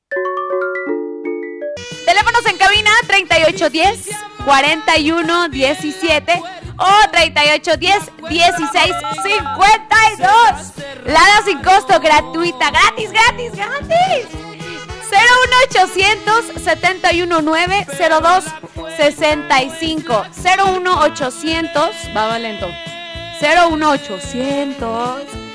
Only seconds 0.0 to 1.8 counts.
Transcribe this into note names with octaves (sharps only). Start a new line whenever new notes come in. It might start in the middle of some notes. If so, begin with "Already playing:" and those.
F#4 C#5 A6
C#6
D6
F#4 C#5
F6
B6
D4 F4 A4
D4 F4 A4 C#7
B6
D5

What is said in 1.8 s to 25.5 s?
Teléfonos en cabina 3810 4117 o 3810 1652. Lada sin costo, gratuita, gratis, gratis, gratis. 01800 719 0265 01800 va lento 01800